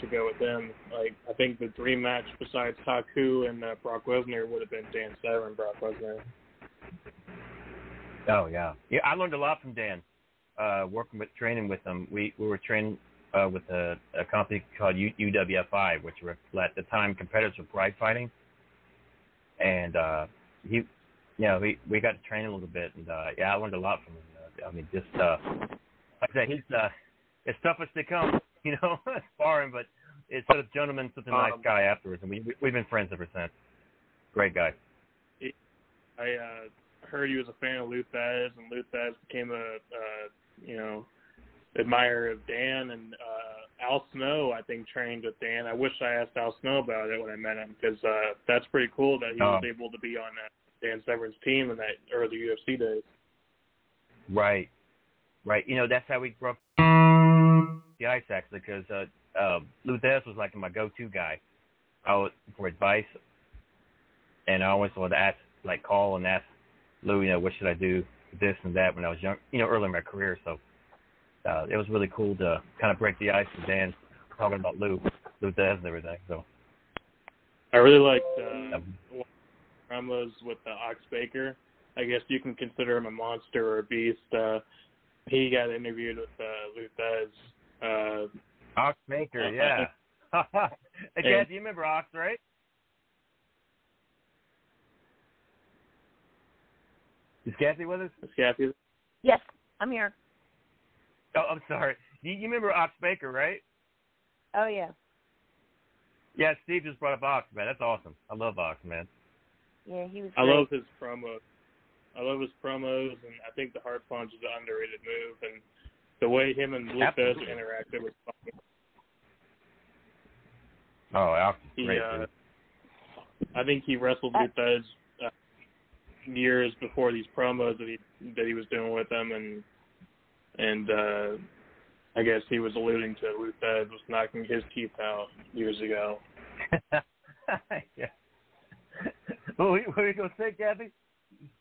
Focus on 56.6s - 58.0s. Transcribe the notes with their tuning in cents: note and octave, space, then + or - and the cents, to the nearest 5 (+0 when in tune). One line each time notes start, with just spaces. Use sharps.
E3 -35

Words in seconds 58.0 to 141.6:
the ice actually, because uh, uh, Lou Thesz was like my go-to guy. I was for advice, and I always wanted to ask, like, call and ask Lou, you know, what should I do, this and that when I was young, you know, early in my career. So uh, it was really cool to kind of break the ice with Dan talking about Lou, Lou Thesz and everything. So I really liked uh, the with uh, Ox Baker. I guess you can consider him a monster or a beast. Uh, he got interviewed with uh, Lou Uh, Ox Maker, yeah. hey, Chad, do you remember Ox, right? Is Kathy with us? Is Kathy? Yes, I'm here. Oh, I'm sorry. You, you remember Ox Baker, right? Oh yeah. Yeah, Steve just brought up Ox, man. That's awesome. I love Ox, man. Yeah, he was. I great. love his promos. I love his promos, and I think the heart punch is an underrated move, and the way him and Thesz interacted was fun. Oh, great, uh. I think he wrestled Thesz uh, years before these promos that he that he was doing with them, and and uh, I guess he was alluding to Thesz was knocking his teeth out years ago. yeah. You, what were you going to say, Kathy?